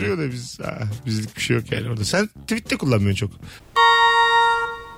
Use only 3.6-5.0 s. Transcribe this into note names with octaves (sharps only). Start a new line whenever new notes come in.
A#4 A#5 C#6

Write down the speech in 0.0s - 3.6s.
öttürüyor da biz ha, bizlik bir şey yok yani orada. Sen tweette kullanmıyorsun çok.